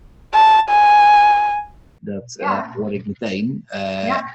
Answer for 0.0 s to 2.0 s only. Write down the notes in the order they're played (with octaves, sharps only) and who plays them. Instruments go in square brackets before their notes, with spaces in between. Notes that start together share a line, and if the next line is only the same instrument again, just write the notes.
[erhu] A5
G#5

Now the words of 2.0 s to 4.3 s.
Dat eh, hoor ik meteen. Ja.